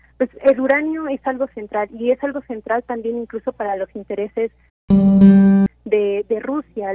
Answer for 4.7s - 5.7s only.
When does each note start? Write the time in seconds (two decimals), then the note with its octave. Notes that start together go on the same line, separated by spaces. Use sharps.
4.90 G3
5.21 G3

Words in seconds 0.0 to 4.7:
Pues el uranio es algo central y es algo central también incluso para los intereses